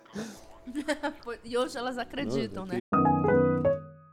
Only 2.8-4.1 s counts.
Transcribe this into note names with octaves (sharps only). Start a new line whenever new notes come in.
F#2 D#3 B3 D#6
G#5
G#4
F#2 D#3 B3 B4
C#5